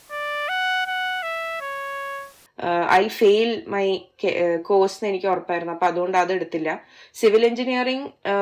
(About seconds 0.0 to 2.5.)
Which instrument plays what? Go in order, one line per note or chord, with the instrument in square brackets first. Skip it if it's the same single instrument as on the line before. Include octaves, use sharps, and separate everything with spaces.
[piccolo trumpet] D5
F#5
F#5
E5
C#5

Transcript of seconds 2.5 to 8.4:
ഐ ഫെയിൽ മൈ കോഴ്സ് എന്ന് എനിക്ക് ഉറപ്പായിരുന്നു. അപ്പൊ അതുകൊണ്ട് അത് എടുത്തില്ല. സിവിൽ എഞ്ചിനീയറിംഗ്